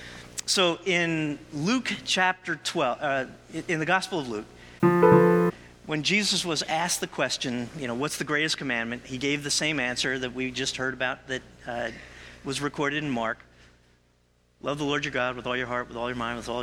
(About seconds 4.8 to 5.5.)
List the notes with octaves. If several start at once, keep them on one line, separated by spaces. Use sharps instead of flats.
F3
A4 B4
F3